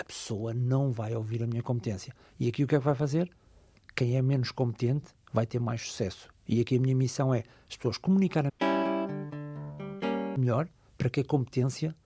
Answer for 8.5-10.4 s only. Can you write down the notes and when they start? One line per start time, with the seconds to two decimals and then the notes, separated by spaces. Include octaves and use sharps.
8.61 G3 C#4 E4
8.85 G3
9.09 D3
9.32 D3
9.56 D2
9.80 G3
10.02 G3 A#3 C#4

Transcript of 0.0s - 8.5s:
pessoa não vai ouvir a minha competência. E aqui o que é que vai fazer? Quem é menos competente vai ter mais sucesso. E aqui a minha missão é as pessoas comunicarem